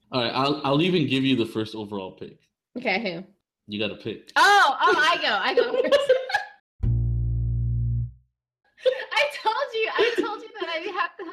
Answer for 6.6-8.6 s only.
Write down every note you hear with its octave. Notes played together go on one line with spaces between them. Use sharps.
A#1 A#2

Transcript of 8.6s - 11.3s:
I told you, I told you that I have